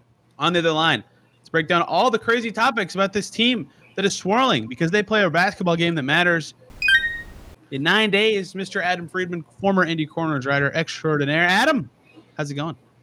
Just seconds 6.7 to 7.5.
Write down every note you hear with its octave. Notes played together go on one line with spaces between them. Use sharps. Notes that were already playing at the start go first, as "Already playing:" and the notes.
D#7
G6
A#6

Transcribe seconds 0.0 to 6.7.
on the other line to break down all the crazy topics about this team that is swirling because they play a basketball game that matters